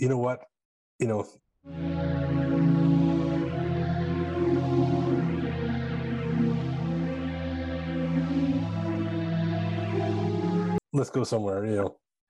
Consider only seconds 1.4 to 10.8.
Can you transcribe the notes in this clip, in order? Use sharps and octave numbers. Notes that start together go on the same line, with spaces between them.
E2 C#3 E3 C#4
C#4
E4
F2 C3 E3 F4
C#4
E2 C3 E3 A#3
A#3
E2 E3 C4
C4
C#4
G#2 E3 E4
F4
G4
G#2 F3 G#4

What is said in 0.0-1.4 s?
you know what? You know